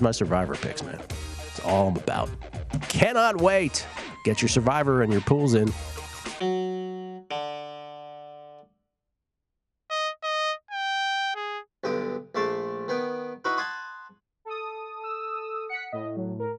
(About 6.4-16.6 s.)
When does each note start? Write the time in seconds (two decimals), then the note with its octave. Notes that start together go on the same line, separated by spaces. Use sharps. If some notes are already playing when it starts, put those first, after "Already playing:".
6.41 F#3
7.31 D3
9.90 D#5
10.23 D#5
10.71 G5
11.35 G#4
11.84 B1 G2 D3 G5 D#6
12.35 A#1 A3 D5 A5 C6
12.88 D#3 B3 G5
13.45 D#4 E4 F#4 B4
13.57 F#5 G#5 A5 B5 C6 D#6
14.45 A4 D#6
15.04 E6
15.69 F#5 B6 C#7
15.92 A2 D#5
16.16 F#3
16.40 A#4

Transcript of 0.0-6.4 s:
my survivor picks, man. That's all I'm about. Cannot wait. Get your survivor and your pools in